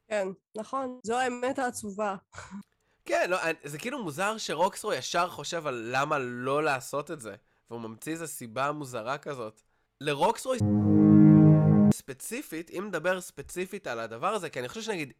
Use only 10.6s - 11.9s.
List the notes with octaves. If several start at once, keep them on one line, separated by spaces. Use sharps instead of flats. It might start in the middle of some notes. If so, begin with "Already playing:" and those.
Already playing: G#2
D#3